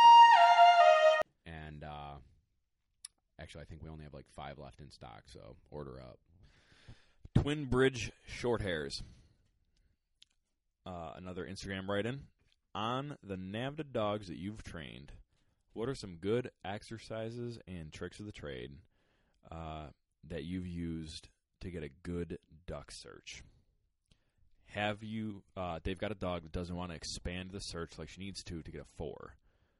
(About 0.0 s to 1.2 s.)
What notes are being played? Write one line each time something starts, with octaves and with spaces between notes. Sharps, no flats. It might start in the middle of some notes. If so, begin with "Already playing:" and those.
Already playing: A#5
F5
D#5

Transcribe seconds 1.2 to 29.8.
And uh, actually, I think we only have like five left in stock, so order up. Twin Bridge short hairs. uh, another Instagram write in. On the NAVHDA dogs that you've trained, what are some good exercises and tricks of the trade uh, that you've used to get a good duck search? Have you? Uh, they've got a dog that doesn't want to expand the search like she needs to to get a four.